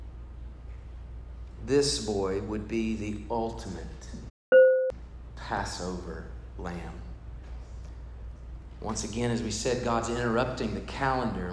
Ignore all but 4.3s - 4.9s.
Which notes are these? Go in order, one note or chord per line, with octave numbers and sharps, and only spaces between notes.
C5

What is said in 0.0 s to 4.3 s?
This boy would be the ultimate